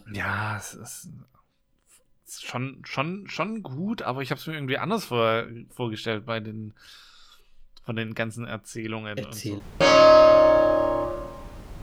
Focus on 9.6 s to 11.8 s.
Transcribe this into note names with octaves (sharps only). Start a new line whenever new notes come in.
A#2 C#4 D#4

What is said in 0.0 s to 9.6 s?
Ja, es ist, schon, schon, schon gut, aber ich habe es mir irgendwie anders vor, vorgestellt bei den von den ganzen Erzählungen Erzählung.